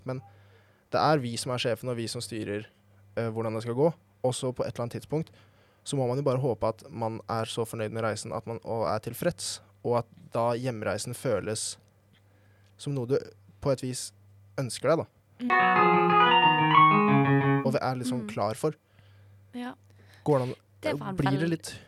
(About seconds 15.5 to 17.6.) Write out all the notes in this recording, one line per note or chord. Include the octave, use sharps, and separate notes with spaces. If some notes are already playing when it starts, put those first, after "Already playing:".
Already playing: B3 F#4
F#3
F3 G#4
F3
F3 G#4
B4
B3
A#5
D#3 A#5
D#3
B5
D#3 C#6
G#3
C#3
C#3
C#3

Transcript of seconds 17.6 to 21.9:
Og er liksom Mm. klar for. Ja. Går det an Det var en Blir det litt